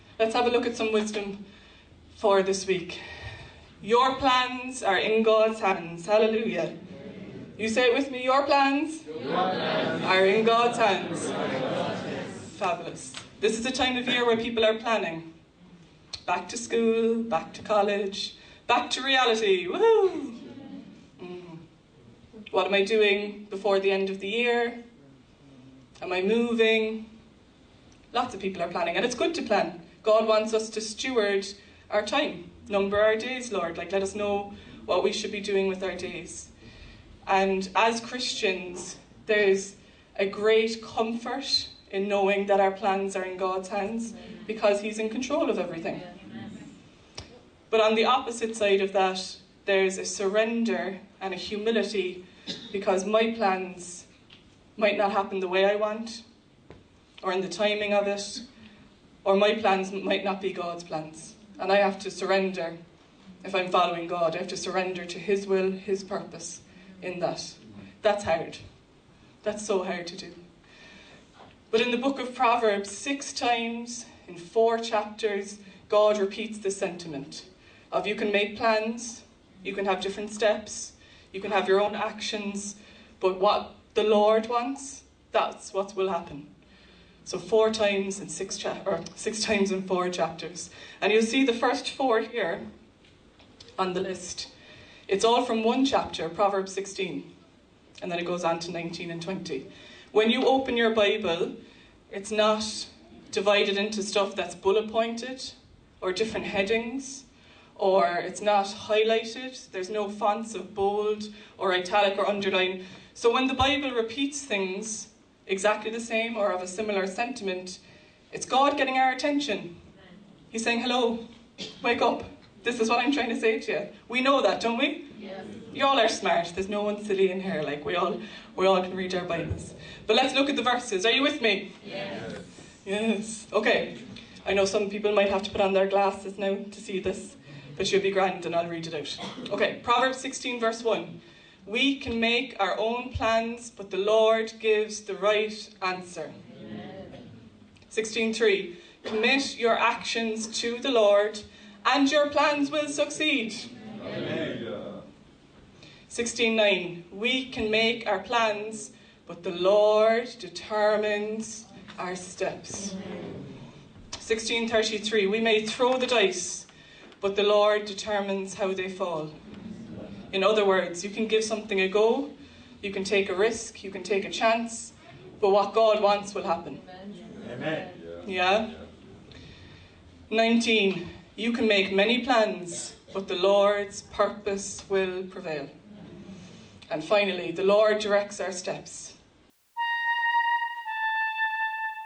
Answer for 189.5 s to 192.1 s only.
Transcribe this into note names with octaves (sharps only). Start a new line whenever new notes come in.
A#5
A5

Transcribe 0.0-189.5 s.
Let's have a look at some wisdom for this week. Your plans are in God's hands. Hallelujah. You say it with me. Your plans, are in God's hands. Fabulous. This is a time of year where people are planning. Back to school, back to college, back to reality. Woohoo! Mm. What am I doing before the end of the year? Am I moving? Lots of people are planning, and it's good to plan. God wants us to steward our time, number our days, Lord. Like, let us know what we should be doing with our days. And as Christians, there's a great comfort in knowing that our plans are in God's hands because He's in control of everything. But on the opposite side of that, there's a surrender and a humility because my plans might not happen the way I want or in the timing of it, or my plans might not be God's plans. And I have to surrender if I'm following God. I have to surrender to His will, His purpose in that. That's hard. That's so hard to do. But in the book of Proverbs, six times in four chapters, God repeats the sentiment of you can make plans, you can have different steps, you can have your own actions, but what the Lord wants, that's what will happen. So four times in six cha- or six times in four chapters. And you'll see the first four here on the list. It's all from one chapter, Proverbs 16. And then it goes on to 19 and 20. When you open your Bible, it's not divided into stuff that's bullet pointed or different headings or it's not highlighted. There's no fonts of bold or italic or underline. So when the Bible repeats things exactly the same or of a similar sentiment, it's God getting our attention. He's saying, Hello, wake up. This is what I'm trying to say to you. We know that, don't we? Yes. You all are smart. There's no one silly in here. Like we all we all can read our Bibles. But let's look at the verses. Are you with me? Yes. Yes. Okay. I know some people might have to put on their glasses now to see this, but you'll be grand and I'll read it out. Okay, Proverbs 16, verse 1. We can make our own plans, but the Lord gives the right answer. 16.3. Commit your actions to the Lord, and your plans will succeed. 16.9. We can make our plans, but the Lord determines our steps. 1633 We may throw the dice, but the Lord determines how they fall. In other words, you can give something a go, you can take a risk, you can take a chance, but what God wants will happen. Amen. Yeah? 19 You can make many plans, but the Lord's purpose will prevail. And finally, the Lord directs our steps.